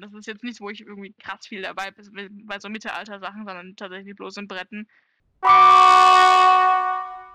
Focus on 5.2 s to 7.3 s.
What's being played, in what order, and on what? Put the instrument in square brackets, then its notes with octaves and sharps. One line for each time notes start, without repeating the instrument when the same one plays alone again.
[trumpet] F#4 [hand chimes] B5 D6 C#7